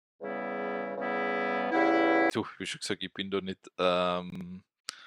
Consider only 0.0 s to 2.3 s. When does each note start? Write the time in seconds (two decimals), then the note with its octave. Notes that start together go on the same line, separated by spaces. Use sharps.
0.21 E2 C#3 G3 B3 E4
0.97 E2 C#3 G3 B3 E4
1.71 E2 C#3 G3 B3 E4